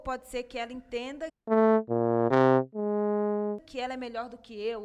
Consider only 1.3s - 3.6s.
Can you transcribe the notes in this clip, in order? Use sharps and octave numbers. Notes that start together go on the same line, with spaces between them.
A3
A#2
C3
G#3